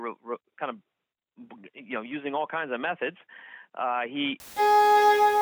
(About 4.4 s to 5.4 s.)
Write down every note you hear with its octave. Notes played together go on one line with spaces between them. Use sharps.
G#4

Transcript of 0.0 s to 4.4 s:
re, re, kind of you know, using all kinds of methods, uh, he